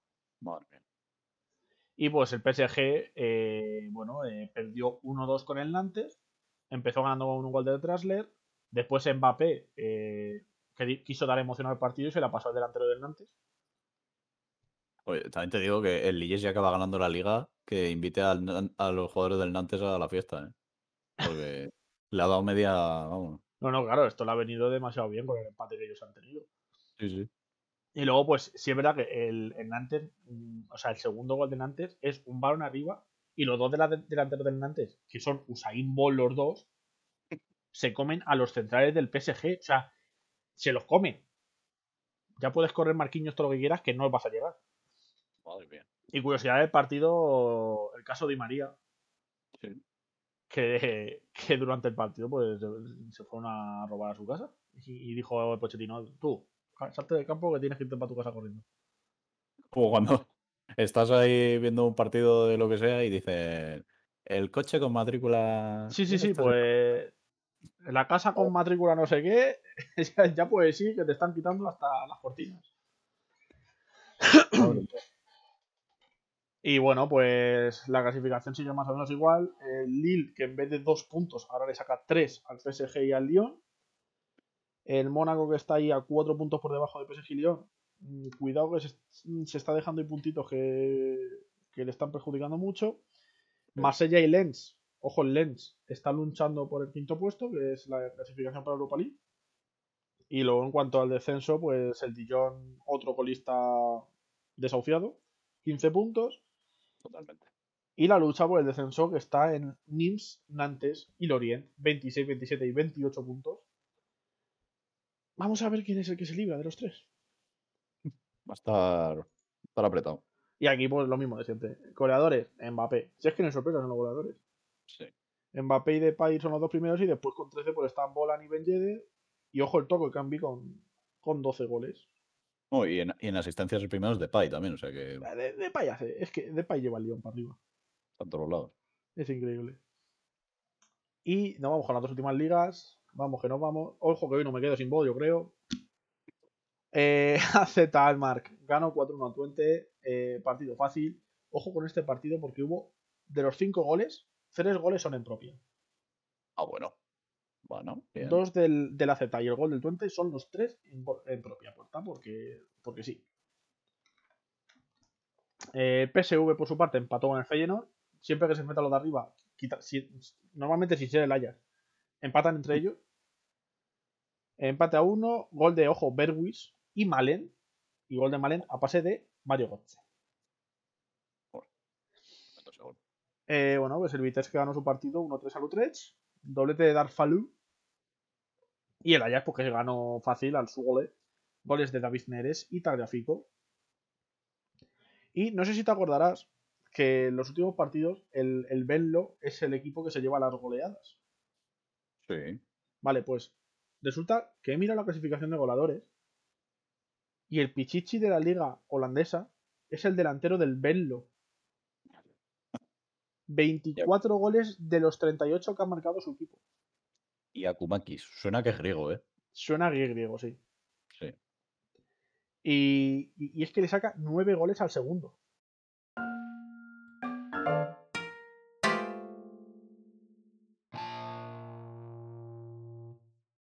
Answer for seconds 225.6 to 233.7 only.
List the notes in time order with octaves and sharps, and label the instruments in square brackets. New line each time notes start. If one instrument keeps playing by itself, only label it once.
[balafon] A#3 [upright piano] F6
[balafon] B3 D6
[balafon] D4 A#4 [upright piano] E6 F6 G#6
[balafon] D#3 A4 A5 [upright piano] D5 F5
[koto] A#4
G#3 A3 F4 G4 B4 C5
[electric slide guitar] A#2 G#5 A5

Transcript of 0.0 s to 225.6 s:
Madre mía. Y pues el PSG, eh, bueno, eh, perdió 1-2 con el Nantes. Empezó ganando con un gol de Trasler. Después Mbappé eh, que quiso dar emoción al partido y se la pasó al delantero del Nantes. Oye, también te digo que el Lille ya acaba ganando la liga, que invite al a los jugadores del Nantes a la fiesta, ¿eh? Porque le ha dado media. Vamos. No, no, claro, esto le ha venido demasiado bien con el empate que ellos han tenido. Sí, sí. Y luego, pues, sí es verdad que el, el Nantes, mm, o sea, el segundo gol de Nantes es un balón arriba y los dos de la- delanteros del Nantes, que son Usain Bolt los dos, se comen a los centrales del PSG. O sea, se los comen. Ya puedes correr Marquinhos todo lo que quieras, que no vas a llegar. Madre mía. Y curiosidad del partido, el caso de María, Sí. que, que durante el partido pues se fueron a robar a su casa. Y, y dijo el Pochettino, tú, salte del campo que tienes que irte para tu casa corriendo. Como cuando estás ahí viendo un partido de lo que sea y dicen el coche con matrícula. Sí, sí, sí, pues la casa con matrícula no sé qué, ya, ya puedes sí que te están quitando hasta las cortinas. y bueno, pues la clasificación sigue más o menos igual. El Lille, que en vez de dos puntos, ahora le saca tres al PSG y al Lyon. El Mónaco, que está ahí a cuatro puntos por debajo de PSG Lyon. Mm, Cuidado que se, se está dejando ahí puntitos que, que le están perjudicando mucho. Marsella y Lens. Ojo, Lens está luchando por el quinto puesto, que es la clasificación para Europa League. Y luego, en cuanto al descenso, pues el Dijon, otro colista desahuciado, 15 puntos. Totalmente. Y la lucha por el descenso que está en Nims, Nantes y Lorient, 26, 27 y 28 puntos. Vamos a ver quién es el que se libra de los tres. Va a estar, va a estar apretado. Y aquí, pues lo mismo de siempre. Goleadores, Mbappé. Si es que no hay sorpresas en los goleadores. Sí. Mbappé y Depay son los dos primeros y después con 13 pues están Bolan y Ben Yedder. Y ojo el toque el Cambi con, con 12 goles. Oh, y, en, y en asistencias el primero es Depay también, o sea que Eh, De, Depay hace, es que Depay lleva el Lyon para arriba. a todos los lados. Es increíble. Y nos vamos con las dos últimas ligas. Vamos, que nos vamos. Ojo que hoy no me quedo sin voz, yo creo. Eh, AZ Almark ganó 4-1 a Twente. eh, partido fácil. Ojo con este partido porque hubo de los 5 goles, 3 goles son en propia. Ah, bueno. Bueno, bien. Dos del, del AZ y el gol del Twente son los 3 en, propia puerta porque, porque sí. Eh, PSV por su parte empató con el Feyenoord. Siempre que se enfrentan los de arriba, quita- si- normalmente si sea el Ajax, empatan entre ellos. Empate a uno, gol de ojo Berwis y Malen. Y gol de Malen a pase de Mario Götze. Eh, bueno, pues el Vitesse que ganó su partido 1-3 al Utrecht. Doblete de Darfalu. Y el Ajax, pues que se ganó fácil al su gole. Goles de David Neres y Tagliafico. Y no sé si te acordarás que en los últimos partidos el, el Benlo es el equipo que se lleva las goleadas. Sí. Vale, pues resulta que he mirado la clasificación de goleadores y el Pichichi de la liga holandesa es el delantero del Benlo. 24 goles de los 38 que ha marcado su equipo. Y Akumakis. Suena que es griego, ¿eh? Suena griego, sí. Sí. Y, y- es que le saca 9 goles al segundo,